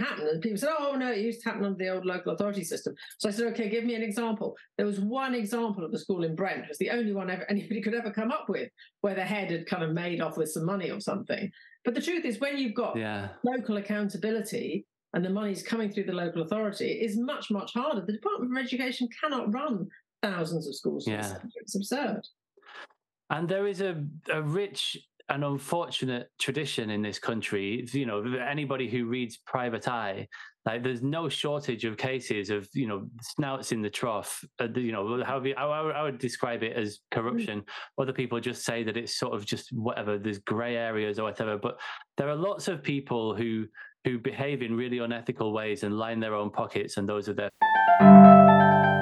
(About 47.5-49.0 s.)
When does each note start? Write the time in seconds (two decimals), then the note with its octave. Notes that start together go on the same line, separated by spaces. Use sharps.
47.61 A5
47.75 G5
47.87 F5
47.99 G2 D3 G3 E5
48.24 E5
48.48 A5
48.60 G5
48.71 G5
48.83 G5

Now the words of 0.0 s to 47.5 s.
happen. And people said, "Oh no, it used to happen under the old local authority system." So I said, "Okay, give me an example." There was one example of a school in Brent. It was the only one ever anybody could ever come up with where the head had kind of made off with some money or something. But the truth is, when you've got Yeah. local accountability and the money's coming through the local authority, it is much much harder. The Department of Education cannot run thousands of schools. Yeah. It's absurd. And there is a, a rich and unfortunate tradition in this country. It's, You know, anybody who reads Private Eye, like there's no shortage of cases of you know snouts in the trough. Uh, you know, however you- I, I would- I would describe it as corruption. Other people just say that it's sort of just whatever. There's grey areas or whatever. But there are lots of people who who behave in really unethical ways and line their own pockets and those of their